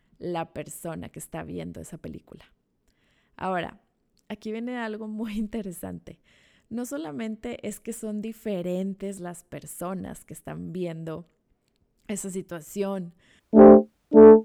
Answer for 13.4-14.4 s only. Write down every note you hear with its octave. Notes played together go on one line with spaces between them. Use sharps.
A3 D4 G4 C5
A3 D4 A4